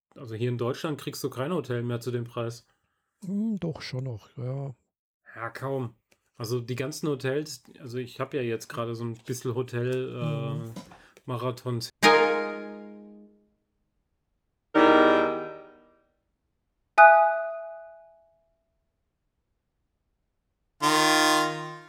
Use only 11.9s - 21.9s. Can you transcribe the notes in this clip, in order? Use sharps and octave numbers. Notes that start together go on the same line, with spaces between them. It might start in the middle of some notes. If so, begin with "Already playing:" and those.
G#3 D#4 F4 A#4 G#5
E2 D#3 G3 D#4 A#4
E5 G#5 D#6 F#6
D#3 F4 C6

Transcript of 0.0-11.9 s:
Also hier in Deutschland kriegst du kein Hotel mehr zu dem Preis. Hm, doch, schon noch, ja. Ja, kaum. Also die ganzen Hotels, also ich habe ja jetzt gerade so ein bisschen Hotel-Marathons